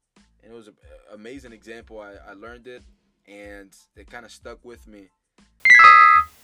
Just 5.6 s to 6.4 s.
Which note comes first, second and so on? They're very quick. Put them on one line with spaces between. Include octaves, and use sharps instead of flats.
C7 B6 G#6 E6 D#6